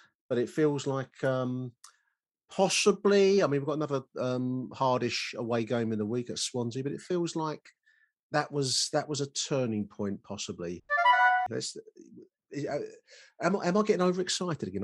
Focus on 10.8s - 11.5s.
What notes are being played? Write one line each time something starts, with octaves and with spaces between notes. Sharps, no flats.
D5
F5
B5
F#5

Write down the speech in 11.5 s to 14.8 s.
That's, uh, am, I, am I getting overexcited again?